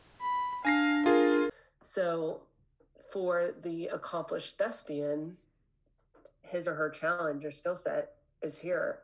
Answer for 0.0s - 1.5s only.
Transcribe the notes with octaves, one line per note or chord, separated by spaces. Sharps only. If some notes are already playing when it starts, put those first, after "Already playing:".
B5
D4 F5 G#5 A#6 C7
F4 G#4 A#4